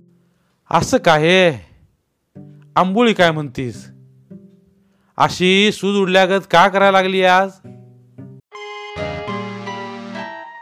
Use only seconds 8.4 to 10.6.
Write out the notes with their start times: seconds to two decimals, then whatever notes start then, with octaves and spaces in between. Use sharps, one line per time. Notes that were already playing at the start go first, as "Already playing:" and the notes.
8.55 G#4 C6
8.96 E2 G2 C#3 D5 D#5 F5
9.28 A#2 G3 C6
9.66 G4 B5
10.15 E4 G5 A5 A#5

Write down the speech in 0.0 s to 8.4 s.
असं काय आंबोळी काय म्हणतीस? अशी सूज उडल्यागत का करायला लागली आज?